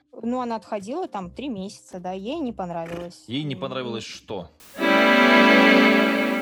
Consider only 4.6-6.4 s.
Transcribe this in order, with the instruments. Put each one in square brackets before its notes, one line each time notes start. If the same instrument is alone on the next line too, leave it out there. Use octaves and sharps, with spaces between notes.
[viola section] G3 A3 B3 C#4 E4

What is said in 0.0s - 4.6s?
Ну, она отходила там три месяца, да, ей не понравилось. Ей не понравилось что?